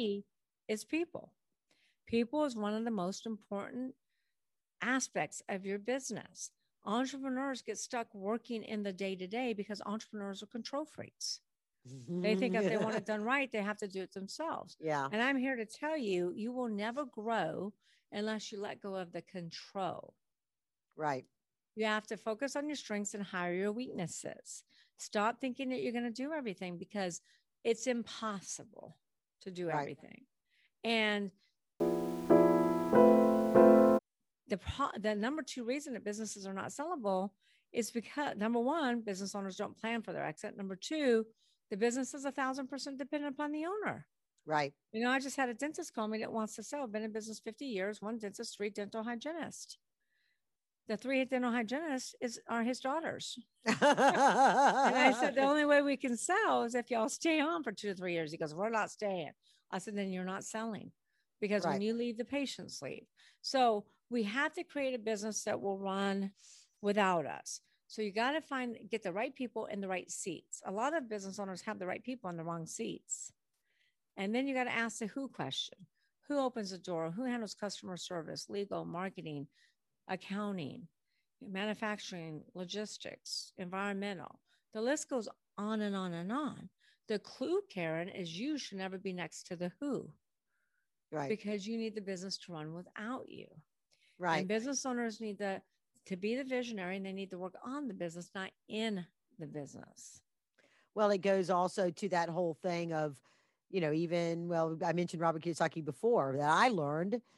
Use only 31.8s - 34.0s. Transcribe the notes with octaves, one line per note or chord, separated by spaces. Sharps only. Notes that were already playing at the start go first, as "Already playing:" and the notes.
Already playing: F3 B3 E4 G#4 D5
F3 B3 E4 G#4 D5
A3 C4 F4 B4 E5
A3 C4 F4 B4 E5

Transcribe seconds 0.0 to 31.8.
P is people. People is one of the most important aspects of your business. Entrepreneurs get stuck working in the day to day because entrepreneurs are control freaks. They think if they want it done right, they have to do it themselves. Yeah. And I'm here to tell you, you will never grow unless you let go of the control. Right. You have to focus on your strengths and hire your weaknesses. Stop thinking that you're going to do everything because it's impossible to do Right. everything. And